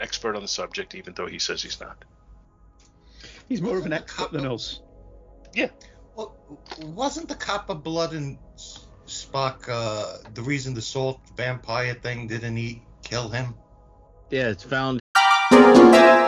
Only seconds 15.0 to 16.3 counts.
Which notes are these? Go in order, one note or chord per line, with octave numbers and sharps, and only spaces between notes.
G5 A#5 B5 D6 F6 G6
D6
B3 C4 G#4 A#4 D5
A#3 B3 C#4 F4
C5 E5 G#5 A#5 D6 E6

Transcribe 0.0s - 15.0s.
expert on the subject, even though he says he's not. He's more of an Wasn't expert than copper- us. Yeah, Well, wasn't the cup of blood in S- Spock uh, the reason the salt vampire thing didn't eat kill him? Yeah, it's found